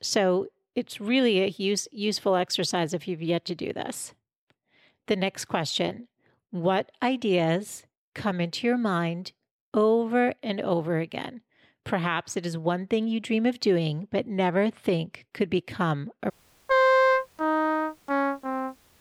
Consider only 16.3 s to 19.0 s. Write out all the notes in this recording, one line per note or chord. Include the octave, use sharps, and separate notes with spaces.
C5
D#4
C#4
C4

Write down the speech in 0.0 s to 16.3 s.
So it's really a use, useful exercise if you've yet to do this. The next question What ideas come into your mind over and over again? Perhaps it is one thing you dream of doing, but never think could become a